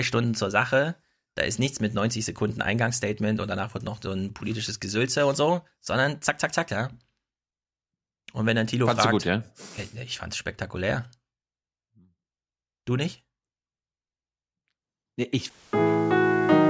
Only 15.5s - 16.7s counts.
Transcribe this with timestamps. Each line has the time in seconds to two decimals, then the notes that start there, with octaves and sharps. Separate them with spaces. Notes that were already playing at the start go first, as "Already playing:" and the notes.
15.73 A2 E3 G#4
16.11 F#4
16.49 D#3 F#3 D#4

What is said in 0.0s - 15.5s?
Stunden zur Sache. Da ist nichts mit 90 Sekunden Eingangsstatement und danach wird noch so ein politisches Gesülze und so, sondern zack, zack, zack, ja. Und wenn dann Tilo Fandst fragt, gut, ja? ich fand's spektakulär. Du nicht? Ich